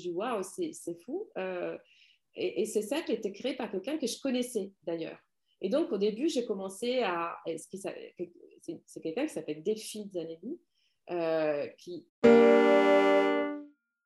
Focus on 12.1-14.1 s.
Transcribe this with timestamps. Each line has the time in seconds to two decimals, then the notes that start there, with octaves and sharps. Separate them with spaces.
12.24 G3 A#3 D4